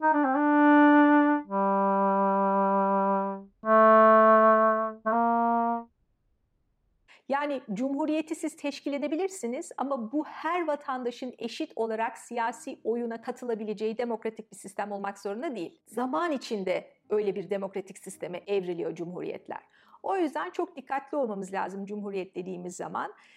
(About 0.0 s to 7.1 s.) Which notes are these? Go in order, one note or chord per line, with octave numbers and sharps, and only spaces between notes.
D#4
D4
C4
D4
G3
A3
A3
A#3